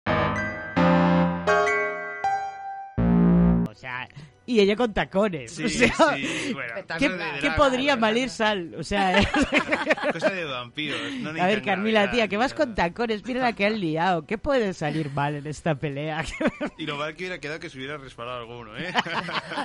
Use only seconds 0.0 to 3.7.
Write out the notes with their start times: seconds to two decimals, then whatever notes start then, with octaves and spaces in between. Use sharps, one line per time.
0.06 G#1 E2 D#5
0.36 G6 B6
0.76 F2 F3 C4 D4
1.47 G#4 D#5 F5 C#6 F6 G6
1.67 B6 C#7
2.24 G5
2.98 A#1